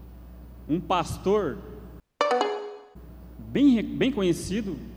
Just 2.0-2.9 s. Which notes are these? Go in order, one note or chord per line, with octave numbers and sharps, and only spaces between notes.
D5
B3
G#4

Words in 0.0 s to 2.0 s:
um pastor